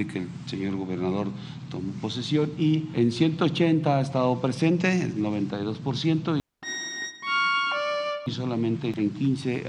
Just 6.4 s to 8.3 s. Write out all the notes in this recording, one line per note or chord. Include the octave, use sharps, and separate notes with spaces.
A#6
C#6 F6
D5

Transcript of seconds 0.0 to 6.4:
de que el señor gobernador tomó posesión y en 180 ha estado presente, el 92%,